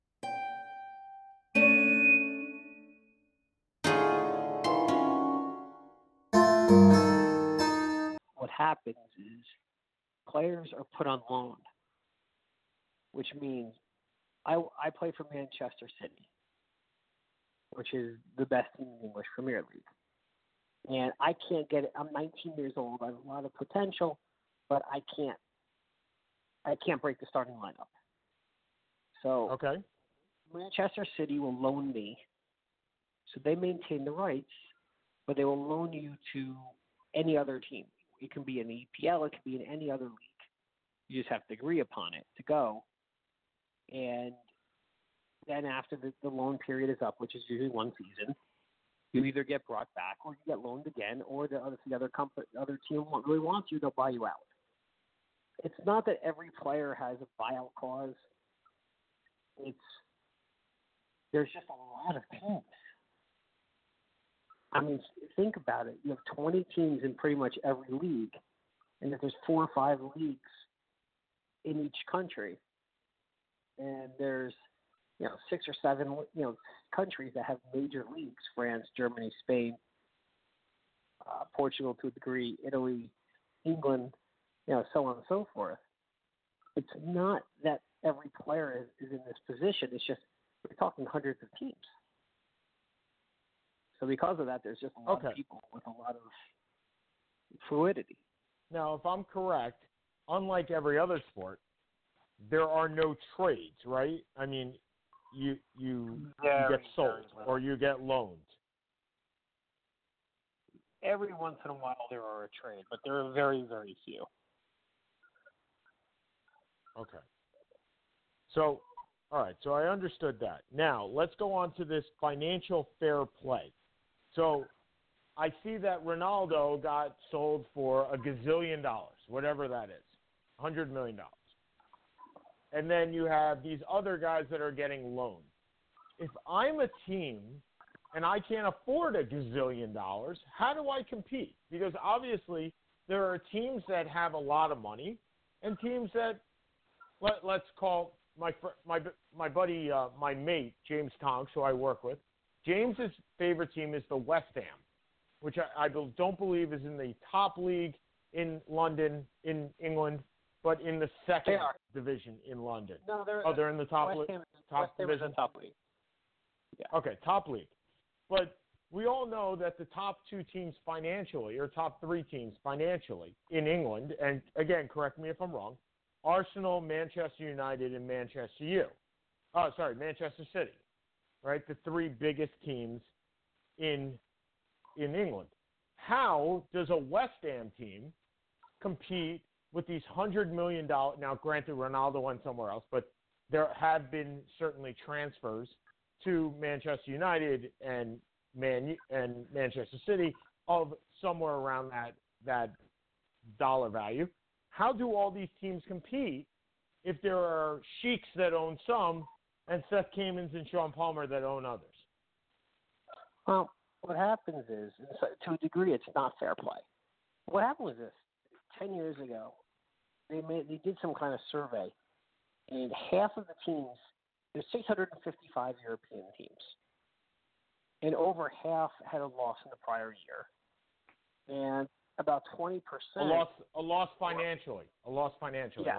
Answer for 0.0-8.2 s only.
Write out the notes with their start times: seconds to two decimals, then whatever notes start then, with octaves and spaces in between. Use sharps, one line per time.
0.23 G5
1.55 A3 C#4 D4 D#7
3.84 A2 D3 D#4 F4 G#4 C#6
4.64 D#3 E3 F4 C6
4.88 C#4 F#4
6.33 A3 F4
6.68 G2 A#4
6.90 D#3 A4
7.59 D#4 A5